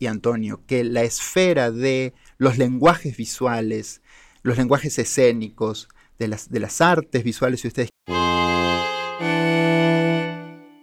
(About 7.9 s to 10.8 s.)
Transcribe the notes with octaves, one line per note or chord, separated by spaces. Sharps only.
F2 G#4 C5
E3 D4 F#5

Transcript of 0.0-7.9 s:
y Antonio, que la esfera de los lenguajes visuales, los lenguajes escénicos, de las, de las artes visuales, si ustedes